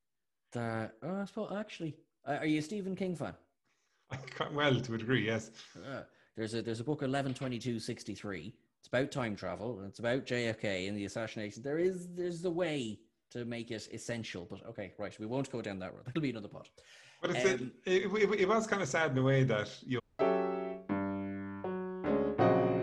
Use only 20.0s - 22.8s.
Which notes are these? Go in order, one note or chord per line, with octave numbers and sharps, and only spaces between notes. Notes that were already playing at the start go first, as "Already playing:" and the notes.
F#3 C#4 G4 A4 E5
G2
F#3
D2 G#3 C#4
A#1 C#3 F#3 C4 F#4 D#5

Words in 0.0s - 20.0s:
that? Oh, I suppose actually, uh, are you a Stephen King fan? I well to a degree yes Uh, there's a there's a book eleven twenty two sixty three. It's about time travel. And it's about JFK and the assassination. There is there's a way to make it essential, but okay, right. We won't go down that road. That'll be another pot. But it's, Um, it, it, it was kind of sad in a way that, you